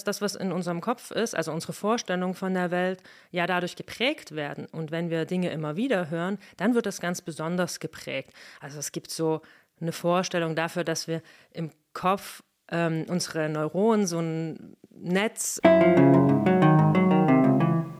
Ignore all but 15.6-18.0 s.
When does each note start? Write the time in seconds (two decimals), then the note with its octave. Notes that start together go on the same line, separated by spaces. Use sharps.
15.65 F#2 E4
15.81 F3
15.97 C#3
16.14 F#2
16.29 G#2
16.46 F#3
16.62 D#3
16.79 G#2
16.95 F#3
17.11 D#3
17.28 C3
17.44 C#2
17.60 E3